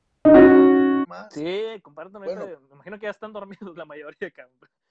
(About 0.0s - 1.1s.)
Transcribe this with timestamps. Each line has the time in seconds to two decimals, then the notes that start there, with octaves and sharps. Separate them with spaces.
0.25 D#4
0.34 C#4 F#4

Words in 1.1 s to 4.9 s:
más. Sí, compartan me imagino que ya están dormidos la mayoría, cabrón.